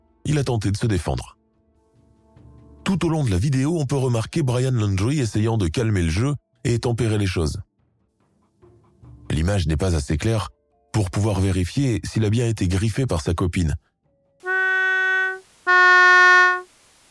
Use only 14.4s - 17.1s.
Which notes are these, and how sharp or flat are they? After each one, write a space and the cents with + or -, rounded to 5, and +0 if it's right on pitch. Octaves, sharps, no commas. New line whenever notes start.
F#4 +30
F#4 -35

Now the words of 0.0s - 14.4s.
Il a tenté de se défendre. Tout au long de la vidéo, on peut remarquer Brian Landry essayant de calmer le jeu et tempérer les choses. L'image n'est pas assez claire pour pouvoir vérifier s'il a bien été griffé par sa copine.